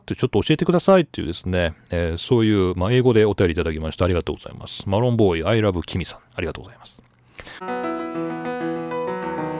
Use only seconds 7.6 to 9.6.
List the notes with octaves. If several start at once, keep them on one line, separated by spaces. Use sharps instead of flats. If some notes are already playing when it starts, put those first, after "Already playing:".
Already playing: F#3
B3
E4
E4
E3
B3
B3
E3
E3
B4
F#3
E2
D#3